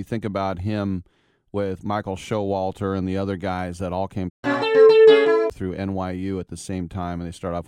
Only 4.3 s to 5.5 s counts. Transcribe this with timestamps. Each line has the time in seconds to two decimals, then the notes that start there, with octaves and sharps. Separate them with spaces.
4.44 A#2 C#4
4.62 A4
4.74 C4
4.89 A4
5.07 A3 C#4 G#4
5.26 E4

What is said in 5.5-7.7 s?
through NYU at the same time, and they start off